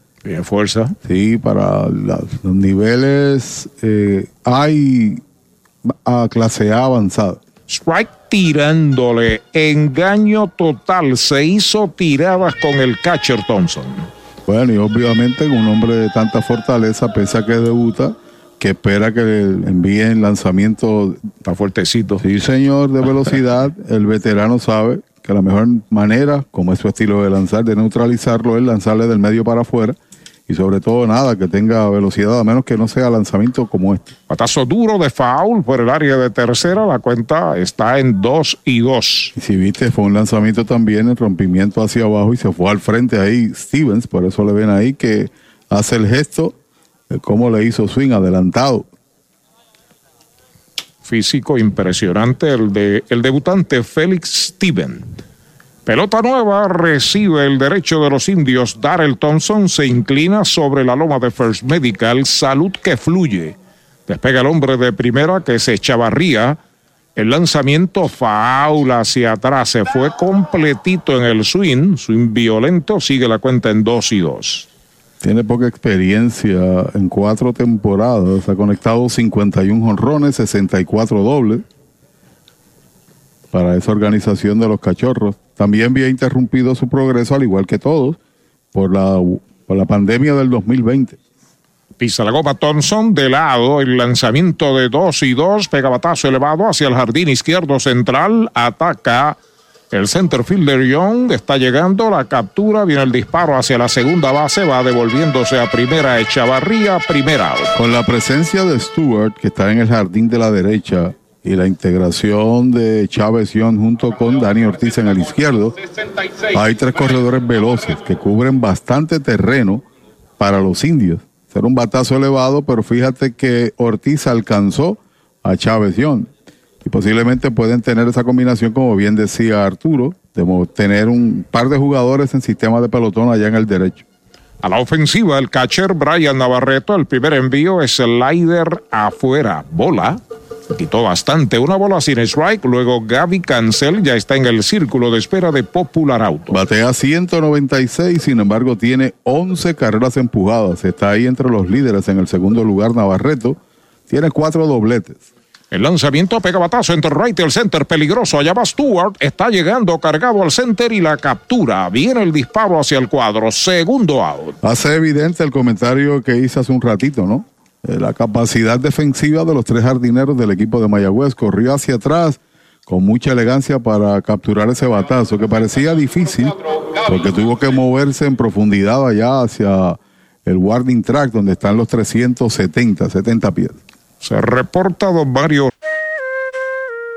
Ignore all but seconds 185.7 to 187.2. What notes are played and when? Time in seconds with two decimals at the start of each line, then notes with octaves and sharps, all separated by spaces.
185.83 D#5
186.19 C5
186.53 C5
186.89 A#4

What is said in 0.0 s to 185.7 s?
Bien, fuerza. Sí, para las- los niveles eh, hay a clase A avanzada. Strike tirándole, engaño total, se hizo tiradas con el catcher Thompson. Bueno, y obviamente un hombre de tanta fortaleza, pese a que debuta, que espera que le envíen lanzamiento. Está fuertecito. Sí, señor, de velocidad. El veterano sabe que la mejor manera, como es su estilo de lanzar, de neutralizarlo, es lanzarle del medio para afuera. Y sobre todo, nada, que tenga velocidad, a menos que no sea lanzamiento como este. Patazo duro de foul por el área de tercera, la cuenta está en 2 y 2. Y si viste, fue un lanzamiento también, el rompimiento hacia abajo y se fue al frente ahí Stevens, por eso le ven ahí que hace el gesto de cómo le hizo swing adelantado. Físico impresionante el de el debutante Félix Steven. Pelota nueva, recibe el derecho de los indios. Darrell Thompson se inclina sobre la loma de First Medical. Salud que fluye. Despega el hombre de primera que se chavarría. El lanzamiento faula hacia atrás. Se fue completito en el swing. Swing violento. Sigue la cuenta en 2 y 2. Tiene poca experiencia en cuatro temporadas. Ha conectado 51 honrones, 64 dobles para esa organización de los cachorros. También había interrumpido su progreso, al igual que todos, por la, por la pandemia del 2020. Pisa la goma Thompson de lado, el lanzamiento de 2 y 2, pega batazo elevado hacia el jardín izquierdo central, ataca el center fielder Young, está llegando la captura, viene el disparo hacia la segunda base, va devolviéndose a primera Echavarría, primera. Con la presencia de Stewart, que está en el jardín de la derecha, y la integración de Chávez Young junto con Dani Ortiz en el izquierdo, hay tres corredores veloces que cubren bastante terreno para los indios. Será un batazo elevado, pero fíjate que Ortiz alcanzó a Chávez. Y posiblemente pueden tener esa combinación, como bien decía Arturo, de tener un par de jugadores en sistema de pelotón allá en el derecho. A la ofensiva, el catcher Brian Navarreto, el primer envío es slider afuera, bola. Quitó bastante, una bola sin strike. Luego Gaby Cancel ya está en el círculo de espera de Popular Auto. Batea 196, sin embargo tiene 11 carreras empujadas. Está ahí entre los líderes en el segundo lugar Navarreto. Tiene cuatro dobletes. El lanzamiento pega batazo entre right y el center peligroso. Allá va Stewart. Está llegando cargado al center y la captura. Viene el disparo hacia el cuadro. Segundo out. Hace evidente el comentario que hice hace un ratito, ¿no? Eh, la capacidad defensiva de los tres jardineros del equipo de Mayagüez. Corrió hacia atrás con mucha elegancia para capturar ese batazo que parecía difícil porque tuvo que moverse en profundidad allá hacia el warning track donde están los 370, 70 pies. Se reporta don Mario